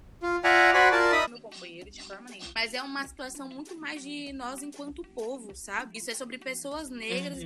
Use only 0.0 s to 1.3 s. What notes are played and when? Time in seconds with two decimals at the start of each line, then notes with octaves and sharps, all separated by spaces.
0.23 F4
0.44 F4 D5 E5 F#5 G#5 A#5
0.74 F#4 C5 D5 F#5 G#5 B5
0.92 F4 A#4 D5 A5
1.12 D#4 E5 B5 D#6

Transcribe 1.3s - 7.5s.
meu companheiro de forma nenhuma. Mas é uma situação muito mais de nós enquanto povo, sabe? Isso é sobre pessoas negras uhum.